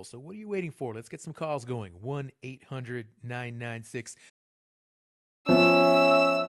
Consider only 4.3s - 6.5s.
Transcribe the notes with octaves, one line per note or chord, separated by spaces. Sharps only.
F3 B3 C#4 E5 E6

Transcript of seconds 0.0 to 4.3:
So, what are you waiting for? Let's get some calls going. 1 800 996